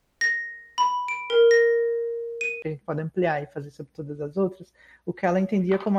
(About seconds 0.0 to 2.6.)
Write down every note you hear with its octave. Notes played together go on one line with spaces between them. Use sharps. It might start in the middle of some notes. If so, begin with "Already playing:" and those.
A#6
B5
D7
A#4
A#6
D#7